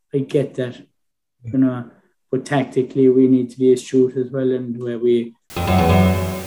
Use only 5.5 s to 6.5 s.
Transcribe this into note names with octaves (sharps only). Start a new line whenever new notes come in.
F2
F#2
E2
F#2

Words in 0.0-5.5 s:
I get that, you know, but tactically we need to be astute as well and where we